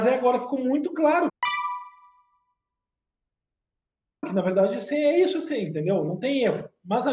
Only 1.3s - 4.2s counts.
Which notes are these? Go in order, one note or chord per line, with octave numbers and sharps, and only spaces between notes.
B5 D6